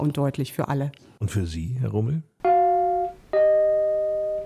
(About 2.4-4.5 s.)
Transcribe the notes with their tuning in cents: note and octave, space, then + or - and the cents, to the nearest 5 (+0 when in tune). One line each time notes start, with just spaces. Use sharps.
F#4 +0 F5 +0
G4 +0 D#5 -10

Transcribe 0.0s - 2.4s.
und deutlich für alle. Und für Sie, Herr Rummel?